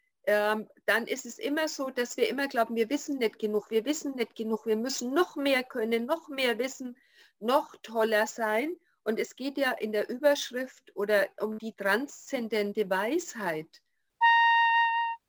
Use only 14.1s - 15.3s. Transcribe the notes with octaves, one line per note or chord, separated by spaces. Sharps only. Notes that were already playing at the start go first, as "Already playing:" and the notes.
A#5